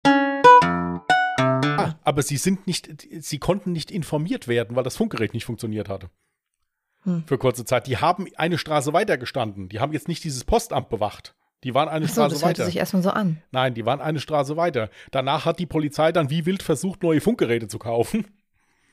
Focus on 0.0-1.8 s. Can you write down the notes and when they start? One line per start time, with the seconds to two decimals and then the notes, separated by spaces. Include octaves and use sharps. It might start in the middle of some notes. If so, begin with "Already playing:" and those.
0.05 C#4
0.44 B4
0.62 F2
1.10 F#5
1.38 C3
1.63 D3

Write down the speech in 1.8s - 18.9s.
Ja, aber sie sind nicht, sie konnten nicht informiert werden, weil das Funkgerät nicht funktioniert hatte. Hm. Für kurze Zeit. Die haben eine Straße weiter gestanden. Die haben jetzt nicht dieses Postamt bewacht. Die waren eine so, Straße das weiter. sich erstmal so an. Nein, die waren eine Straße weiter. Danach hat die Polizei dann wie wild versucht, neue Funkgeräte zu kaufen.